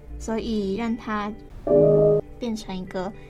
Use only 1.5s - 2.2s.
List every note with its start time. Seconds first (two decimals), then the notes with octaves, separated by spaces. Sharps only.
1.66 D#3 G#3 D5
1.83 D#5
1.97 D#5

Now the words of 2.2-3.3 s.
变成一个